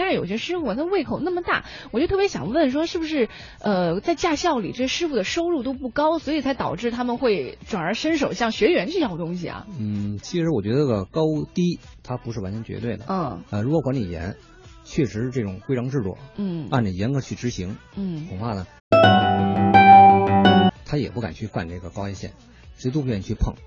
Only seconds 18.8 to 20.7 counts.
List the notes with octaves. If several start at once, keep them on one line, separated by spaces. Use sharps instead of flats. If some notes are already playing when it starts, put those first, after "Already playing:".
E5
G2 F#5
G2
E3
G2
G2 G5
G3
G3
G2
F#3 F#5